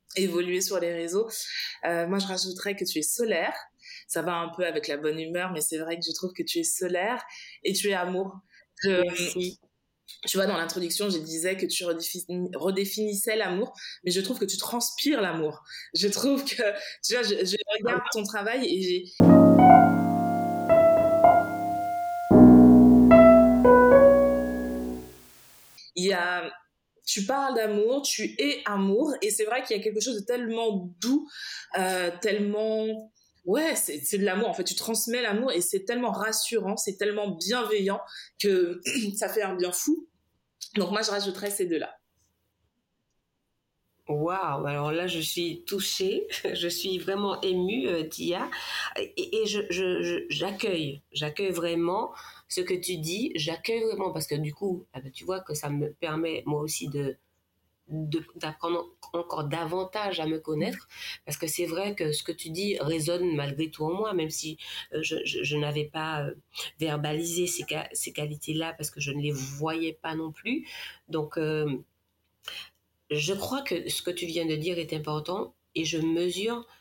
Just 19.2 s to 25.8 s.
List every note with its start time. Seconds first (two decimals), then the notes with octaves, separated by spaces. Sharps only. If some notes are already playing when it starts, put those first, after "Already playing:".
Already playing: G#2 F3 A#3 C#4
19.29 D#5
19.59 F#5
19.70 F5
20.69 E5
20.97 E5
21.24 F5
22.31 B1 B2 G#3
23.11 E5
23.65 B4
23.91 C#5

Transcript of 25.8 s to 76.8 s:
il y a, tu parles d'amour, tu es amour, et c'est vrai qu'il y a quelque chose de tellement doux, euh, tellement ouais, c'est de l'amour. En fait, tu transmets l'amour et c'est tellement rassurant, c'est tellement bienveillant que ça fait un bien fou. Donc moi, je rajouterais ces deux-là. Waouh, alors là je suis touchée, je suis vraiment émue, euh, Tia, et, et je j'accueille, j'accueille vraiment ce que tu dis, j'accueille vraiment parce que du coup, ah ben, tu vois que ça me permet moi aussi de d'apprendre encore davantage à me connaître. Parce que c'est vrai que ce que tu dis résonne malgré tout en moi même si euh, je, je, n'avais pas euh, verbalisé ces, ces qualités-là parce que je ne les voyais pas non plus. Donc euh, je crois que ce que tu viens de dire est important et je mesure